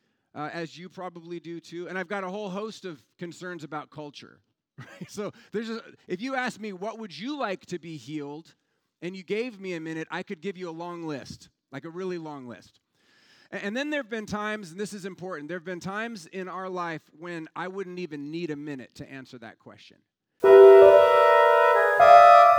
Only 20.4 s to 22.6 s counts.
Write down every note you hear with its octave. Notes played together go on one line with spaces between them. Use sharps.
G4 A#4 B4 E5
D5
G#4
D5 E5 F5 D#6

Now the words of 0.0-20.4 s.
uh, as you probably do too. And I've got a whole host of concerns about culture. Right? So there's a, if you ask me what would you like to be healed, and you gave me a minute, I could give you a long list, like a really long list. And, and then there have been times, and this is important, there have been times in our life when I wouldn't even need a minute to answer that question.